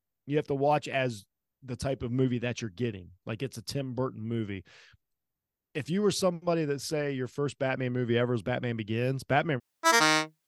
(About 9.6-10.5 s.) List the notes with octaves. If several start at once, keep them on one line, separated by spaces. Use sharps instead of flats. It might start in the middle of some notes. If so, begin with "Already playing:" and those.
E4
A#3
D#3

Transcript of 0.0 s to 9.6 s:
you have to watch as the type of movie that you're getting. Like it's a Tim Burton movie. If you were somebody that say your first Batman movie ever was Batman Begins, Batman